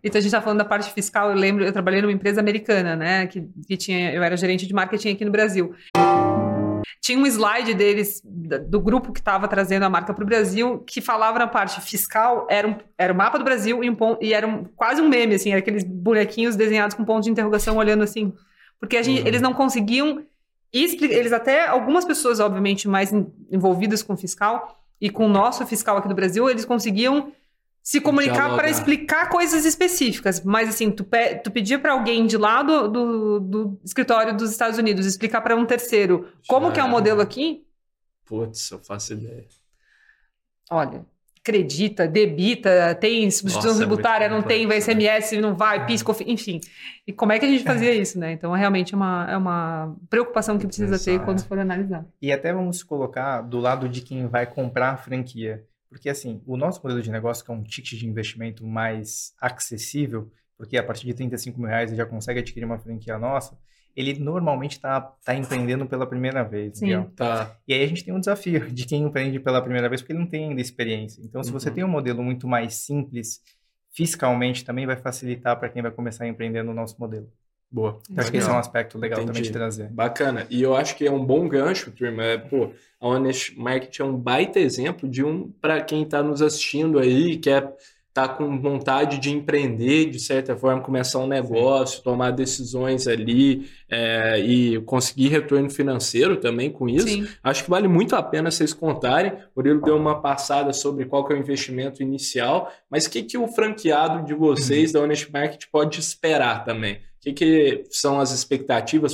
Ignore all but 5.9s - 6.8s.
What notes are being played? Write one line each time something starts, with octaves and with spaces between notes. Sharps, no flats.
F3 G3
G#2
G#3
G#2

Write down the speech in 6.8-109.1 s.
Tinha um slide deles, do grupo que estava trazendo a marca para o Brasil, que falava na parte fiscal, era, um, era o mapa do Brasil e, um, e era um, quase um meme, assim, era aqueles bonequinhos desenhados com ponto de interrogação olhando assim. Porque a gente, uhum. eles não conseguiam. Eles até, algumas pessoas, obviamente, mais envolvidas com fiscal e com o nosso fiscal aqui do Brasil, eles conseguiam se comunicar para explicar coisas específicas. Mas assim, tu, pe tu pedia para alguém de lá do, do, do, escritório dos Estados Unidos explicar para um terceiro Já como que é o modelo aqui? Putz, eu faço ideia. Olha, acredita, debita, tem substituição Nossa, é tributária, é não tem, vai SMS, não vai, pisco, enfim. E como é que a gente fazia isso, né? Então, realmente é uma, é uma preocupação que precisa ter quando for analisar. E até vamos colocar do lado de quem vai comprar a franquia. Porque, assim, o nosso modelo de negócio, que é um ticket de investimento mais acessível, porque a partir de 35 mil reais ele já consegue adquirir uma franquia nossa, ele normalmente está tá empreendendo pela primeira vez. Sim. Tá. E aí a gente tem um desafio de quem empreende pela primeira vez, porque ele não tem ainda experiência. Então, se uhum. você tem um modelo muito mais simples, fiscalmente também vai facilitar para quem vai começar a empreender no nosso modelo. Boa. Então, acho que esse é um aspecto legal Entendi. também de trazer. Bacana. E eu acho que é um bom gancho, turma. É, pô, a Honest Market é um baita exemplo de um para quem está nos assistindo aí, quer tá com vontade de empreender, de certa forma, começar um negócio, Sim. tomar decisões ali é, e conseguir retorno financeiro também com isso. Sim. Acho que vale muito a pena vocês contarem. O Murilo deu uma passada sobre qual que é o investimento inicial, mas o que, que o franqueado de vocês uhum. da Honest Market pode esperar também? O que, que, são as expectativas?